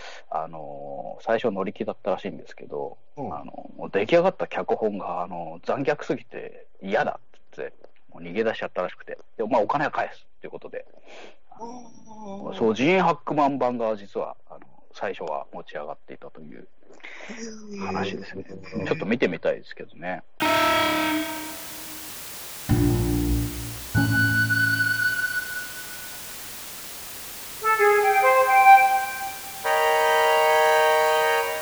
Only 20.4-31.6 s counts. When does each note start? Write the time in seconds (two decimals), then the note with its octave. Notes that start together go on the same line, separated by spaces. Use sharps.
20.42 D#4 E5
22.69 A#1
23.95 A2 E3 C#4 F#6
27.62 A4
27.79 G#4
28.02 G5
28.22 C5
28.47 G5
28.64 G5
29.64 A#4 C#5 D#5 G5 B5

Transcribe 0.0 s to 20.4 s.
あの最初乗り気だったらしいんですけど、うん、あのもう出来上がった脚本が、あの残虐すぎて嫌だってって、もう逃げ出しちゃったらしくて、でまあ、お金は返すっていうことで、そう、ジーン・ハックマン版が実は、あの最初は持ち上がっていたという話ですね。ちょっと見てみたいですけどね。